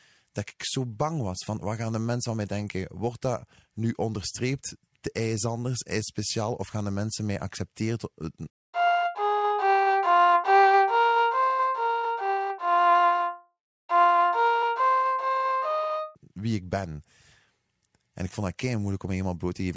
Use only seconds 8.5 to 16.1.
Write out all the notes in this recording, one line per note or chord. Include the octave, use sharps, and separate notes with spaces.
F5
G#4
G4
F4
G4
A#4
C5
A#4
G4
F4
F4
A#4
C5
C5
D#5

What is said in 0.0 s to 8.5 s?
dat ik zo bang was van, wat gaan de mensen van mij denken? Wordt dat nu onderstreept? Hij is anders, is speciaal, of gaan de mensen mij accepteren tot-